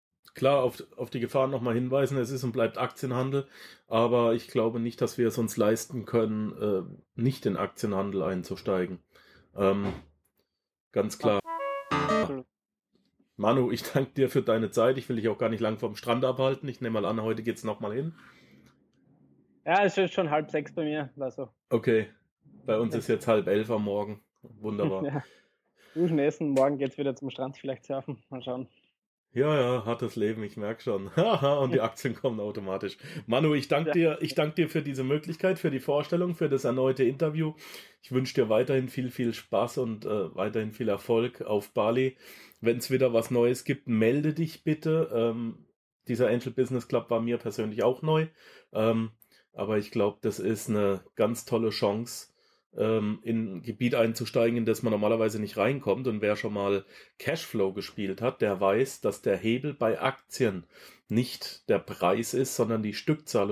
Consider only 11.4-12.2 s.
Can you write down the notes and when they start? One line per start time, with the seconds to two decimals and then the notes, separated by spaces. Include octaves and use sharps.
11.46 E4
11.59 C#5
11.91 F2 D3 D4 D#6
12.09 A3 D5 D#5